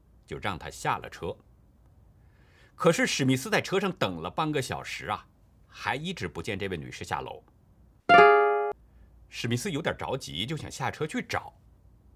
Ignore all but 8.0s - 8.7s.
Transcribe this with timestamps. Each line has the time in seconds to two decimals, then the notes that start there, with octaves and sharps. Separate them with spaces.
8.09 F5
8.14 D5
8.18 G#4